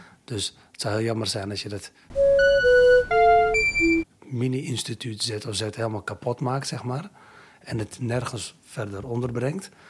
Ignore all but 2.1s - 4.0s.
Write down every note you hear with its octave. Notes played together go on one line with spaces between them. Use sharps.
C#5
F#6
B4
A4 F5
D7
E4